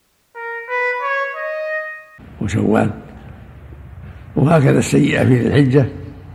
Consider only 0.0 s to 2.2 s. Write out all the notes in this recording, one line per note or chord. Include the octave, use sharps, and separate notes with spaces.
A#4
B4
C#5
D#5